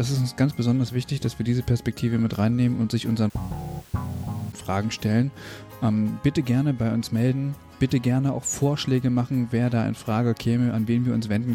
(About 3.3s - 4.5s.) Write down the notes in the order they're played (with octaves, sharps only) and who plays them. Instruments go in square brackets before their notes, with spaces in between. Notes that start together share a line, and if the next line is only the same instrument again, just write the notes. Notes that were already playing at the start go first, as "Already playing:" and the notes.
[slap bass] A#1 F#2
D#1 D3 F3
F2 B2 D3 G3
G2 A#2 D#3 G#3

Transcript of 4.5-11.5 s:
Fragen stellen. Ähm, bitte gerne bei uns melden. Bitte gerne auch Vorschläge machen, wer da in Frage käme, an wen wir uns wenden